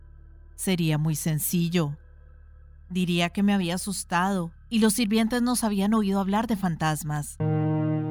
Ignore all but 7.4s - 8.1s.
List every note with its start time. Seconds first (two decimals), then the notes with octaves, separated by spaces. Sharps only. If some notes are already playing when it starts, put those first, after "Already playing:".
Already playing: A2 D#3
7.78 A#2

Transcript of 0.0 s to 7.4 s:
Sería muy sencillo. Diría que me había asustado y los sirvientes nos habían oído hablar de fantasmas.